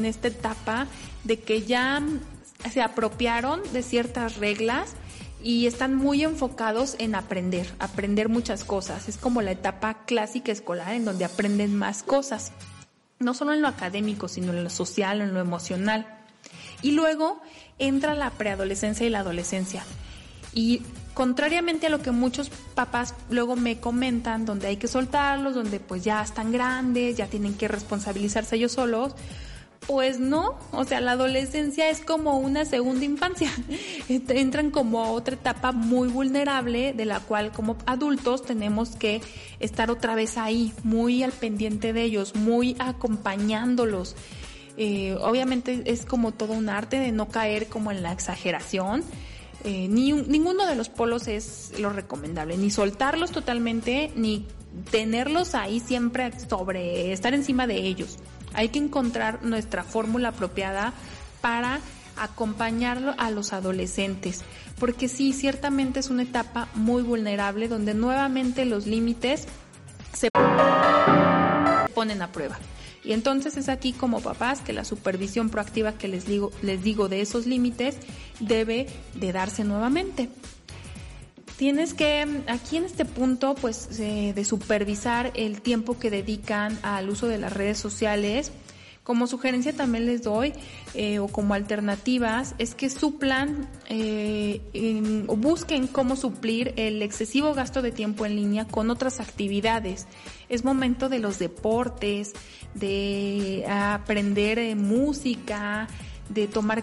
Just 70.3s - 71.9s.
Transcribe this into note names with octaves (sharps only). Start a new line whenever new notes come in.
F#2 D3 F3 G#3 C4 B4 C#5
C#5 D#5
D5 E5
F#2 D3 F3 G#3 C4
E5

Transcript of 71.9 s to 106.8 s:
ponen a prueba. Y entonces es aquí como papás que la supervisión proactiva que les digo, les digo de esos límites debe de darse nuevamente. tienes que, aquí en este punto, pues, eh, de supervisar el tiempo que dedican al uso de las redes sociales, como sugerencia también les doy, eh, o como alternativas, es que suplan eh, o busquen cómo suplir el excesivo gasto de tiempo en línea con otras actividades. Es momento de los deportes, de aprender eh, música, de tomar